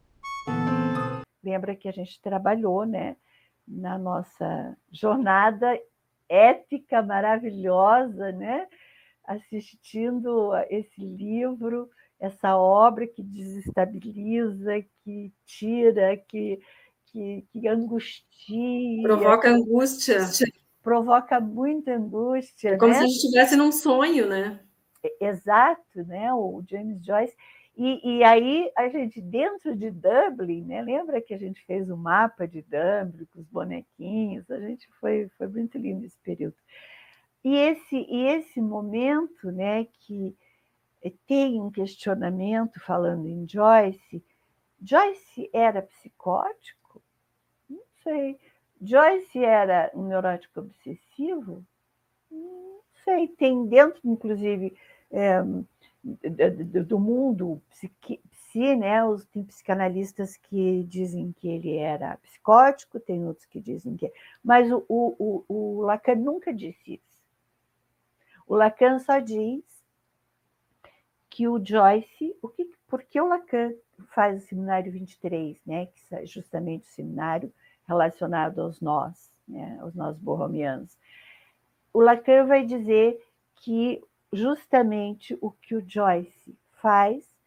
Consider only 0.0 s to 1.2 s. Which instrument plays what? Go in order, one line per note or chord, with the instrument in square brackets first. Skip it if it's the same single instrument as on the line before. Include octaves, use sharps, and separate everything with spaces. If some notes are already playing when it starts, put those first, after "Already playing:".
[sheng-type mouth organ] C#6
[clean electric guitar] D2 A#2 E3 [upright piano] B3 [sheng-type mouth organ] A4
[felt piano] C4
[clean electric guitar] B2 B4 C5 [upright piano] D#6